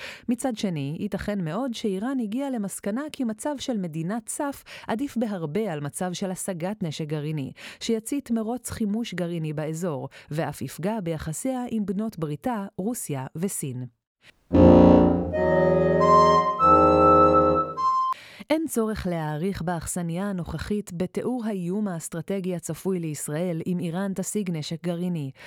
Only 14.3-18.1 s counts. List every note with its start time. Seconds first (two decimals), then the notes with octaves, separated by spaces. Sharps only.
14.54 A#1 F2
15.33 E2 F#3 D#5
16.00 C6
16.59 E2 D#3 F3 E6
17.77 C6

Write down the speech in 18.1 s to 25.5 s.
אין צורך להעריך באכסניה הנוכחית בתיאור האיום האסטרטגי הצפוי לישראל אם איראן תשיג נשק גרעיני,